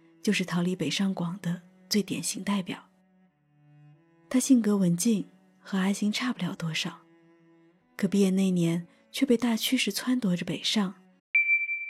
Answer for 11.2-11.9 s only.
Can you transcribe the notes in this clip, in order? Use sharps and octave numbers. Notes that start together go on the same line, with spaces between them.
D7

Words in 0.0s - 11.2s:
就是逃离北上广的最典型代表。他性格文静，和阿星差不了多少，可毕业那年却被大趋势撺掇着北上，